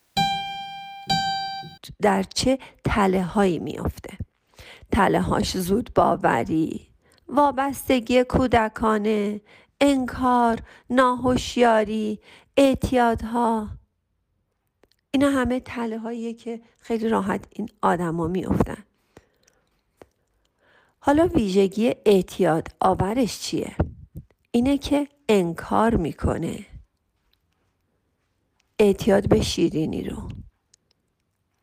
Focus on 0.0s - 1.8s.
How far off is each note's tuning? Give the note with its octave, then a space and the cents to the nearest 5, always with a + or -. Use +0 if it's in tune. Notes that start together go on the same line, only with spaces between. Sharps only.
G5 +15
G5 -5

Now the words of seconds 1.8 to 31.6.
در چه تله هایی میافته. تله هاش زود باوری وابستگی کودکانه انکار ناهوشیاری اعتیادها. اینا همه تله هاییه که خیلی راحت این آدما میافتن. حالا ویژگی اعتیاد آورش چیه؟ اینه که انکار می‌کنه. اعتیاد به شیرینی رو.